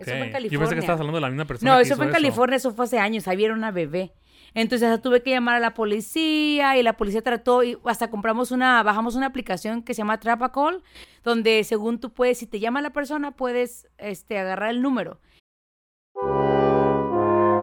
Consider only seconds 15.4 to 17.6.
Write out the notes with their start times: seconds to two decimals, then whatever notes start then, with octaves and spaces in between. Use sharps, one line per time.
16.18 C#2 G4 B4
17.10 G#2 F4